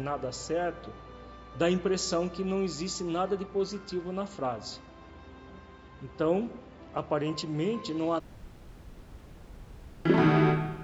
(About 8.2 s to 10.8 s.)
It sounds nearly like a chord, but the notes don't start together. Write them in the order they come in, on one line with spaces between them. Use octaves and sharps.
E3 G3 A3 B2 D#3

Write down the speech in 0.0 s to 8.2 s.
nada certo, dá a impressão que não existe nada de positivo na frase. Então, aparentemente, não há